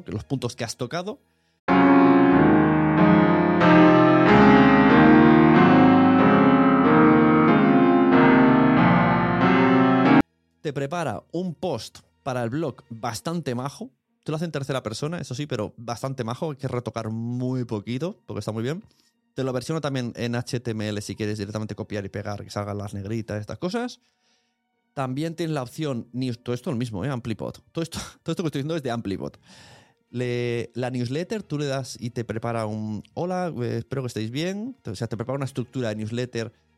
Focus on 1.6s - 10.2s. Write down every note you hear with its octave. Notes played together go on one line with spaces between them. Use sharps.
C#2 C3 F#3 C#4 F4
D#2 D#3 G#3
F#2 F3 G#3 D#4
C3 F3 C4 D#4
D#2 C#3 G#3 C4
D#2 D#3 A#3 F4
G#2 F#3 C4
F2 C#3 G#3 C4
F2 D#3 A#3 F4
C#3 G#3 C4 F4
C2 C3 D#3 A#3 D#4
C2 A#2 F3
C3 F#3 C4
D#3 A#3 C#4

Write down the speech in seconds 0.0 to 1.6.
que los puntos que has tocado.